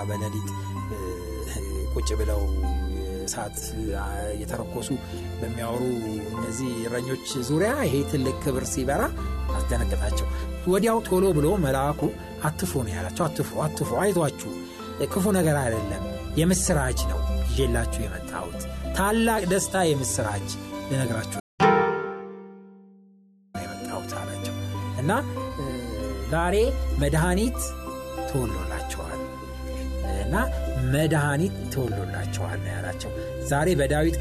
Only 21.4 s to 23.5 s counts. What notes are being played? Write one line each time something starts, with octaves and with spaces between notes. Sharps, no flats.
G3 F4 A4 A#4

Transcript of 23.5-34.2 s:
ነው የመጣሁት አላቸው። እና ዛሬ መድኃኒት ተወሎላቸዋል እና መድኃኒት ተወሎላቸዋል ነው ያላቸው። ዛሬ በዳዊት